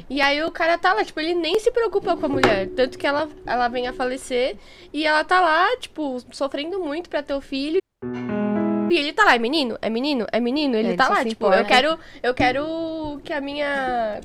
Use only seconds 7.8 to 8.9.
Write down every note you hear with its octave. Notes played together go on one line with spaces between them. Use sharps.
B2
G#3
E4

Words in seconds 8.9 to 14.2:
E ele tá lá, é menino? É menino? É menino? Ele Ele tá lá, tipo, importa. eu quero. Eu quero que a minha.